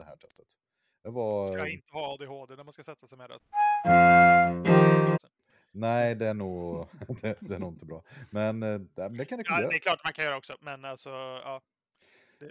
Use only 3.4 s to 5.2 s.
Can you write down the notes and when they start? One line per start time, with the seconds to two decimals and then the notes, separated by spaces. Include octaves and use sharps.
3.54 G#5
3.85 F2 F5
4.65 D#3 F3 G4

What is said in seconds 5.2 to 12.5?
sen. Nej, det är nog, det, det är nog inte bra. Men eh, det, det kan Ja, rekommendera. det är klart man kan göra också, men alltså, ja,